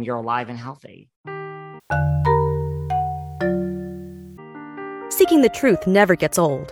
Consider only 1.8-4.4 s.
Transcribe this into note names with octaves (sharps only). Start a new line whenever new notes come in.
E2 D3 F5
G4 A#4 A#5 B5
F#5
F#3 F4 D5 A6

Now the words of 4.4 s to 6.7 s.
Seeking the truth never gets old.